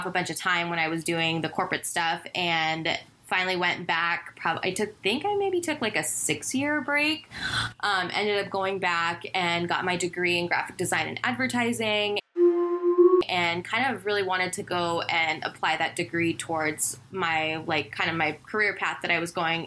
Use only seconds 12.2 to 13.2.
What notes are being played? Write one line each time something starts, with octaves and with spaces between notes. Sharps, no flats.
F4
F#4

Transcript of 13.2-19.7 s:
and kind of really wanted to go and apply that degree towards my like kind of my career path that I was going